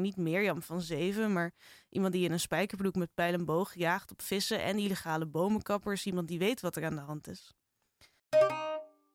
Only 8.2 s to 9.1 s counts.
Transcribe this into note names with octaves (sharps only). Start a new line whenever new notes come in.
D#4
G4
D#4